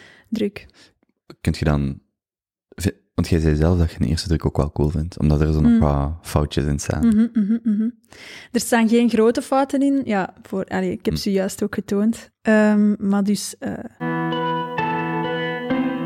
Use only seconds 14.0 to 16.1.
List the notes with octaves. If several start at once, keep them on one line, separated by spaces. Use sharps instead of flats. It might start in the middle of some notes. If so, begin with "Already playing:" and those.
Already playing: E3 B3
B4 B5
E3 B3 A4 A5
B3 B4
E3 B3 C4 C5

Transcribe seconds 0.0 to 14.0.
druk. Kunt je dan... Want jij zei zelf dat je een eerste druk ook wel cool vindt, omdat er zo nog Mm. wat foutjes in staan. Mhm, mhm, mhm. Er staan geen grote fouten in. Ja, voor, allee, ik heb ze juist ook getoond. Ehm, maar dus,